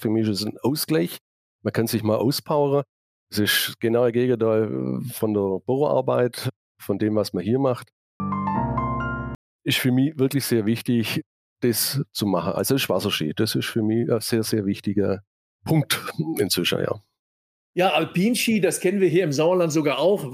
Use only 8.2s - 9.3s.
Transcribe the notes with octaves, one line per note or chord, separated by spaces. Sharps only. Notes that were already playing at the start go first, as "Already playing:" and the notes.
Already playing: G2 D3 D6
C6
A5
C2 A#2 A#5
C6
F6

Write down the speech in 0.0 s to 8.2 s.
Für mich ist es ein Ausgleich. Man kann sich mal auspowern. Es ist genau das Gegenteil von der Büroarbeit, von dem, was man hier macht.